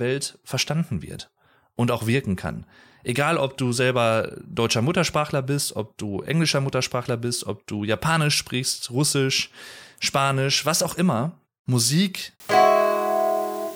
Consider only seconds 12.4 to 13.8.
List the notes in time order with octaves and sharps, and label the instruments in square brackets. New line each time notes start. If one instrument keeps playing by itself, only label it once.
[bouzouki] G#3 E4 F#4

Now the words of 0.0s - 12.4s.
Welt verstanden wird und auch wirken kann. Egal, ob du selber deutscher Muttersprachler bist, ob du englischer Muttersprachler bist, ob du Japanisch sprichst, Russisch, Spanisch, was auch immer. Musik